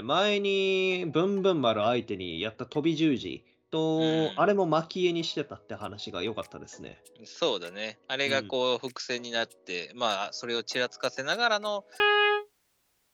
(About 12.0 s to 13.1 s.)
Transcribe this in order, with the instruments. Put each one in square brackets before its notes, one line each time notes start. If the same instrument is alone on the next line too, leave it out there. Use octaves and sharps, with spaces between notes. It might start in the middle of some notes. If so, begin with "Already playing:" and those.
Already playing: [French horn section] G#4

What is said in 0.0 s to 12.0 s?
前に、ブンブン丸相手にやった飛び十字と、うんあれも蒔絵にしてたって話が良かったですね。そうだね。あれがこう伏線になって、まあそれをちらつかせながらの、